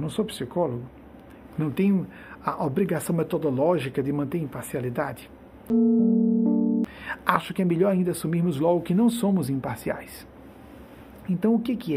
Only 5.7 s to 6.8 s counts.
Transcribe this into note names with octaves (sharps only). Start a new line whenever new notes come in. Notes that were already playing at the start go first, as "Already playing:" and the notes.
Already playing: A#3 A4
G3
D4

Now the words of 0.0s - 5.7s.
não sou psicólogo, não tenho a obrigação metodológica de manter imparcialidade.